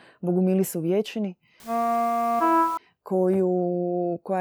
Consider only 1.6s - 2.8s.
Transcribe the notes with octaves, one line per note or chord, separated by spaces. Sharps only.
A#3
E4